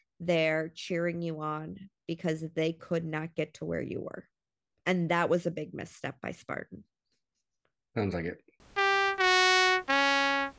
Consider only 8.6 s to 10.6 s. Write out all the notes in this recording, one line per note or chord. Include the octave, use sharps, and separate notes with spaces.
G4
F#4
C#4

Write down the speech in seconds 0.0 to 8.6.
there cheering you on because they could not get to where you were. And that was a big misstep by Spartan. Sounds like it.